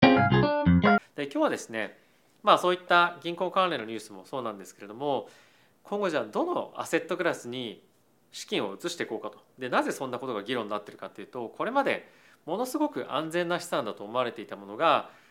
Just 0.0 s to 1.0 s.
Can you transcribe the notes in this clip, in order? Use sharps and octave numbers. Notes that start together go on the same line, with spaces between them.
C4 C#4 F4 G4 G#4
C2 G#2 F5 G#5
C2 F4 G#4
D4
F2
G#3 C5 F5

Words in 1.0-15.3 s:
で今日はですねまあそういった銀行関連のニュースもそうなんですけれども今後じゃあどのアセットクラスに資金を移していこうかとでなぜそんなことが議論になっているかというとこれまでものすごく安全な資産だと思われていたものが